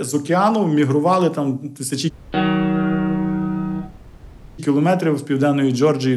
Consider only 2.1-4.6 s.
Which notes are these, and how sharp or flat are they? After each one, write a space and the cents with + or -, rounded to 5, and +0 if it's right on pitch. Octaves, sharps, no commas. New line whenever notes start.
D#3 +25 F#3 +30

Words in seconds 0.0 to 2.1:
з океану, мігрували там тисячі